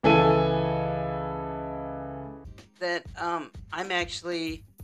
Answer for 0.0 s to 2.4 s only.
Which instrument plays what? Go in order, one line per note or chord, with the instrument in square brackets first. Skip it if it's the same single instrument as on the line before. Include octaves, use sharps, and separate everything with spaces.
[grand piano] C#2 E3 A4 G#5 D#7